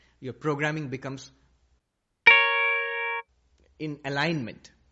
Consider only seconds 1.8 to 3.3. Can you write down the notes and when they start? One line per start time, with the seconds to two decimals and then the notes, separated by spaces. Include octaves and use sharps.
2.27 A#4 C#5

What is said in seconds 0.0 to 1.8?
Your programming becomes